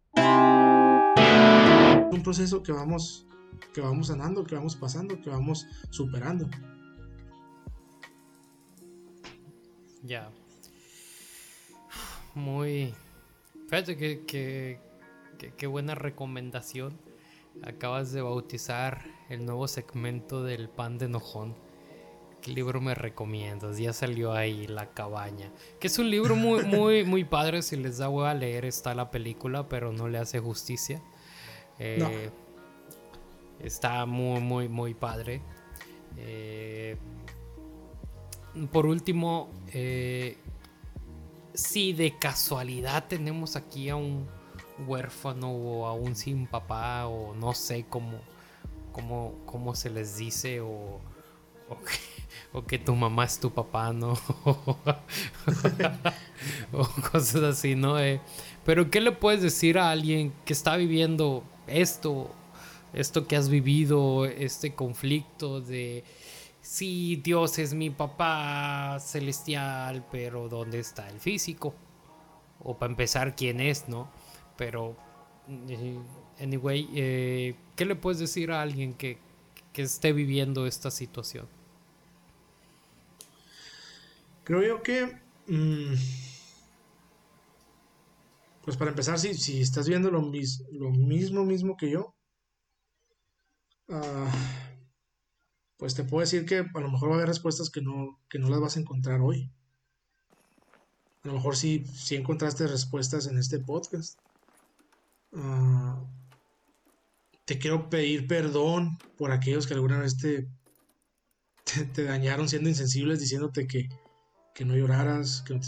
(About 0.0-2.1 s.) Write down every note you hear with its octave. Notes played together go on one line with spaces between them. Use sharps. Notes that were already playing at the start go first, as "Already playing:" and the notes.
C3 C4 D#4 E4 G4 G#5
B2 D3 A3
D#2 E4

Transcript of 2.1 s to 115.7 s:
un proceso que vamos, que vamos sanando, que vamos pasando, que vamos superando. Ya. Muy... Fíjate que, que, que, que buena recomendación Acabas de bautizar el nuevo segmento del pan de enojón. ¿Qué libro me recomiendas? Ya salió ahí La cabaña. Que es un libro muy, muy, muy padre. Si les da hueva leer, está la película, pero no le hace justicia. Eh, está muy, muy, muy padre. Eh, por último, eh, si de casualidad tenemos aquí a un huérfano o a un sin papá o no sé cómo, cómo, cómo se les dice o, o, que, tu mamá es tu papá, ¿no? o cosas así, ¿no? Eh, pero ¿qué le puedes decir a alguien que está viviendo esto, esto que has vivido, este conflicto de sí, Dios es mi papá celestial, pero ¿dónde está el físico? O para empezar, ¿quién es, no? Pero, eh, anyway, eh, ¿qué le puedes decir a alguien que, esté viviendo esta situación? Creo yo que... Mm, pues para empezar, si, si estás viendo lo, mismo, mismo que yo, uh, pues te puedo decir que a lo mejor va a haber respuestas que no, que no las vas a encontrar hoy. A lo mejor sí, sí encontraste respuestas en este podcast. Ah, te quiero pedir perdón por aquellos que alguna vez te, te, dañaron siendo insensibles, diciéndote que, que, no lloraras, que no te